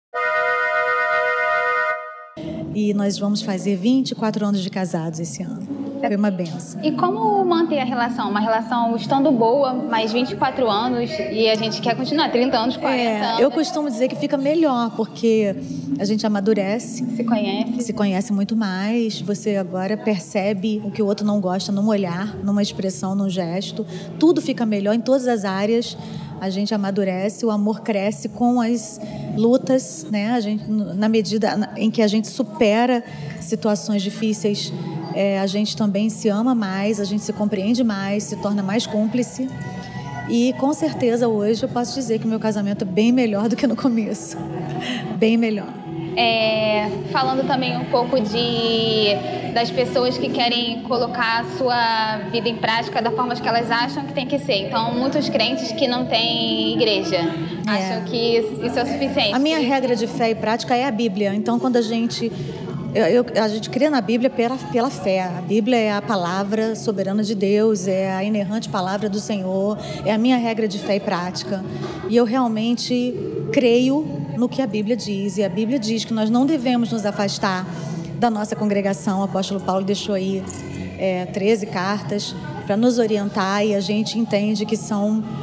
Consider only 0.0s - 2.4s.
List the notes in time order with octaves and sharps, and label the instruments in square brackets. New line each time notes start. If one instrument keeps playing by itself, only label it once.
[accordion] B4 D#5 F5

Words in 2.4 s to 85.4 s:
E nós vamos fazer 24 anos de casados esse ano. Foi uma benção. E como manter a relação? Uma relação estando boa, mais 24 anos, e a gente quer continuar, 30 anos, 40 é, anos. Eu costumo dizer que fica melhor, porque a gente amadurece. Se conhece. Se conhece muito mais. Você agora percebe o que o outro não gosta num olhar, numa expressão, num gesto. Tudo fica melhor em todas as áreas. A gente amadurece, o amor cresce com as lutas, né? A gente, na medida em que a gente supera situações difíceis é, a gente também se ama mais, a gente se compreende mais, se torna mais cúmplice. E com certeza hoje eu posso dizer que meu casamento é bem melhor do que no começo. Bem melhor. É, falando também um pouco de das pessoas que querem colocar a sua vida em prática da forma que elas acham que tem que ser. Então, muitos crentes que não têm igreja é. acham que isso é o suficiente. A minha regra de fé e prática é a Bíblia. Então, quando a gente eu, eu, a gente crê na Bíblia pela, pela fé. A Bíblia é a palavra soberana de Deus, é a inerrante palavra do Senhor, é a minha regra de fé e prática. E eu realmente creio no que a Bíblia diz. E a Bíblia diz que nós não devemos nos afastar da nossa congregação. O apóstolo Paulo deixou aí é, 13 cartas para nos orientar e a gente entende que são